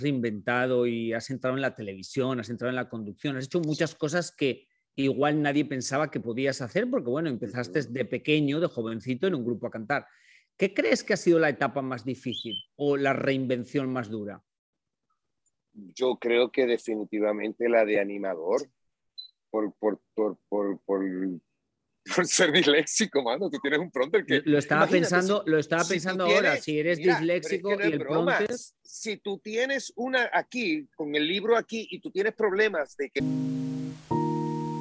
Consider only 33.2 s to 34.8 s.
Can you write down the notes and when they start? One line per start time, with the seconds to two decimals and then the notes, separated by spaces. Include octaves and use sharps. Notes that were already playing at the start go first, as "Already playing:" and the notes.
Already playing: C3 D#3 C4 D#4
34.11 D#3 A#3 F4 A#5